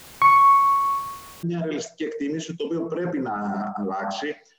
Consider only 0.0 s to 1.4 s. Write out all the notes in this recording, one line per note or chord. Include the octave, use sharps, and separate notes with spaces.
C#6